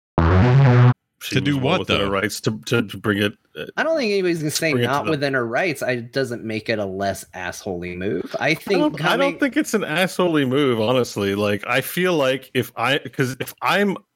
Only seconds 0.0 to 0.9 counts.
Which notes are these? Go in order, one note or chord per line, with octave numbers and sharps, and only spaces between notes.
E2
F#2
B2
C#3
B2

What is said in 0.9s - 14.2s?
To do well what, within though? her rights to, to to bring it. uh, I don't think anybody's gonna say bring it to not the- within her rights. I it doesn't make it a less assholey move. I I think don't, I don't think it's an assholey move, honestly. Like I feel like if I because if I'm